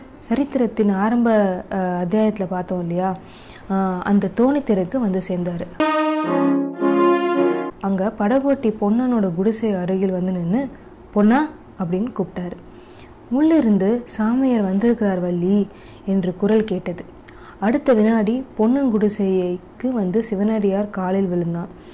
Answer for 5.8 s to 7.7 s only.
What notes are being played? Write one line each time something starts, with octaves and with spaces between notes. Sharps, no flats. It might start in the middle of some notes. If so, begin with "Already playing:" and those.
Already playing: D#4
F3 G#3 C#4
F3 G#3 C#4 F4
D#3 F#3 C#4